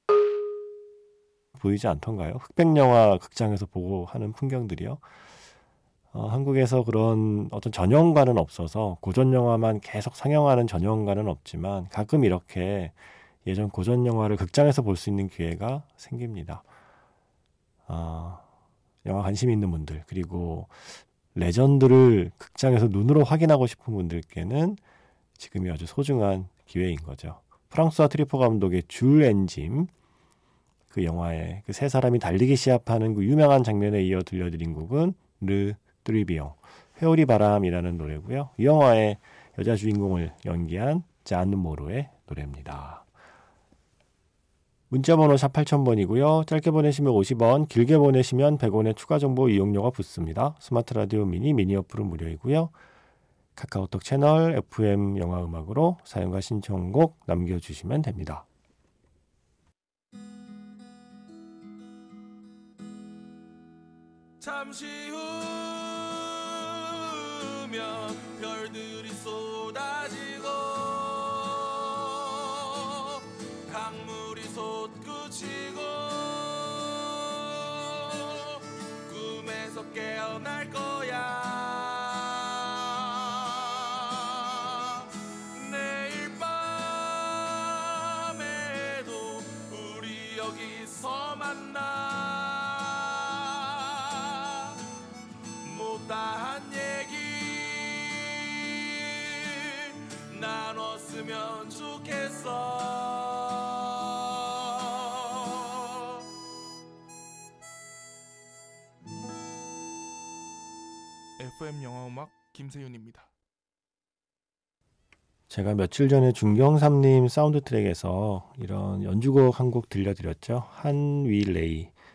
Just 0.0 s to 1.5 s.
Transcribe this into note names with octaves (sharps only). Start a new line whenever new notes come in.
G#4